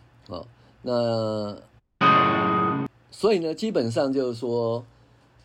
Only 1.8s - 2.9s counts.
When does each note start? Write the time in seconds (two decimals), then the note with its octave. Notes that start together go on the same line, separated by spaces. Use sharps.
2.01 C#2 F#2 A2 G#3